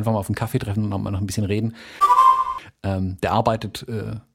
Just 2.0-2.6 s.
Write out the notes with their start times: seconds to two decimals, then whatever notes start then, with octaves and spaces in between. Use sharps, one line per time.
2.01 D6
2.09 B5
2.16 C6